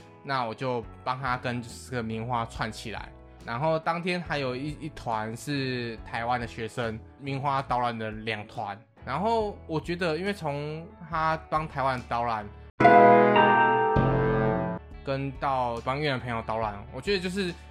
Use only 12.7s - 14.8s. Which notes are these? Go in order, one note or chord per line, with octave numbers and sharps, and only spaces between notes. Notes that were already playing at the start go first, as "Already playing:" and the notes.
B2 G#3 E4 B4 F5
G4 A4 A#5
F1 A2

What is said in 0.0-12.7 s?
那我就帮他跟这个棉花串起来。然后当天还有一一团是台湾的学生，棉花导览的两团。然后我觉得，因为从他帮台湾导览，